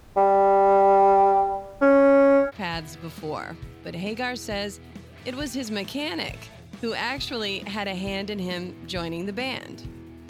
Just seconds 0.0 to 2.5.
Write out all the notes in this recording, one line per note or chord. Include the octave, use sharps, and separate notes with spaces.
G3
C#4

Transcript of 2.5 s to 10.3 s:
paths before, but Hagar says it was his mechanic who actually had a hand in him joining the band.